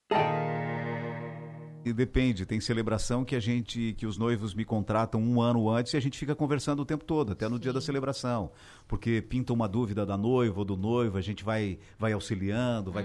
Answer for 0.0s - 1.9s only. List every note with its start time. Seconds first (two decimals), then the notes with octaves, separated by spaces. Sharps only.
0.11 A#2 D#3 G#4 A4 D#5 F5 G5 A5